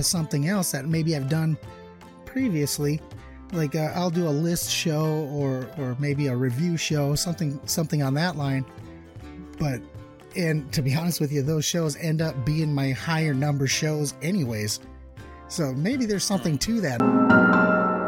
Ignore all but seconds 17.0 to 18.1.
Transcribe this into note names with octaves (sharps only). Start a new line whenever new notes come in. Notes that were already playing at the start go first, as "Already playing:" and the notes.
Already playing: B1 B2 G#3 C4 E6
B1 F6
E6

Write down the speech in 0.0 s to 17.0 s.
something else that maybe I've done previously. Like uh, I'll do a list show or or maybe a review show, something something on that line. But and to be honest with you, those shows end up being my higher number shows anyways. So maybe there's something to that.